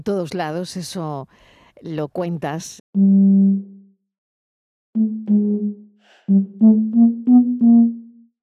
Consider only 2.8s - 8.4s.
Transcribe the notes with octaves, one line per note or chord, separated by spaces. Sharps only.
G3
A3
G#3
G3
A3
A#3
B3
A#3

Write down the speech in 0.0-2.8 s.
todos lados? Eso lo cuentas